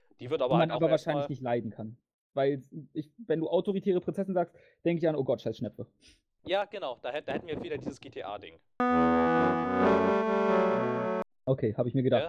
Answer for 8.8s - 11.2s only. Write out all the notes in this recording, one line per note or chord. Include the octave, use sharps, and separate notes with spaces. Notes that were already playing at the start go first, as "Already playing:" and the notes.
Already playing: B3
E2
E3
F#2
F#2
G3 A3
G3
G3
F#3
B2
F#3